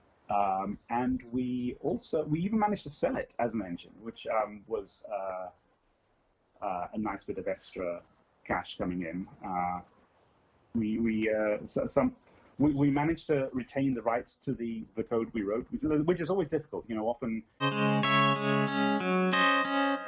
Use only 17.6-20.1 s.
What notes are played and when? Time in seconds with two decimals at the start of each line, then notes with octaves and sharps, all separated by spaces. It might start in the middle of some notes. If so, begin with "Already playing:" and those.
Already playing: C#3 C5 D#5
17.72 G#3
18.03 C#3 C#5 E5
18.36 G#3
18.68 C#4
19.00 F#3
19.33 C#4 C5 D#5
19.65 C#4